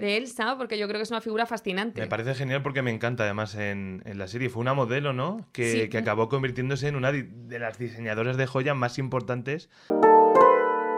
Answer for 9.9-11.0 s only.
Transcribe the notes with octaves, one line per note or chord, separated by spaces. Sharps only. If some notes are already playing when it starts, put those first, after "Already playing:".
Already playing: G3 A#3 D#4
A4
C5
B4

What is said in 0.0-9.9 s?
de Elsa, porque yo creo que es una figura fascinante. Me parece genial porque me encanta además en, en la serie. Fue una modelo, ¿no? Que, Sí. que acabó convirtiéndose en una de las diseñadoras de joya más importantes,